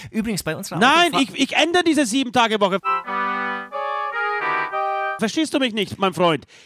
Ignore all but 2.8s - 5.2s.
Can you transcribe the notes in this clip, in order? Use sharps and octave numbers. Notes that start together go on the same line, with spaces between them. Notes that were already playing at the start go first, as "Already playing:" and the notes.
F3 G4 B5 C6 E6
G3 B3
G#4 C#5 D5
G#4 A#4
D3 D#3 B3 E4 F#4 G4
G4 D#5 G5